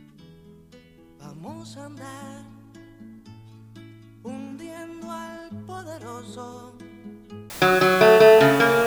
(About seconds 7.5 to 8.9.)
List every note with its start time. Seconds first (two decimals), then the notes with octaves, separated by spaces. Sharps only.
7.62 F#3
7.81 F#3
8.01 A3
8.20 A3
8.40 C#3
8.60 A#3